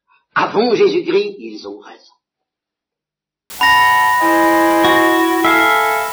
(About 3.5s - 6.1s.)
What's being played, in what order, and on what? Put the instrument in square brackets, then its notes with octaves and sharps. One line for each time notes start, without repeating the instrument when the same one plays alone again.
[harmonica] F#5 A5 [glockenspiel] B5 A#6
[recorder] E4 [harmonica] C5 D#5 G#5
[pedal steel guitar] F#4
[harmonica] A4 G#5 [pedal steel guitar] E5 F5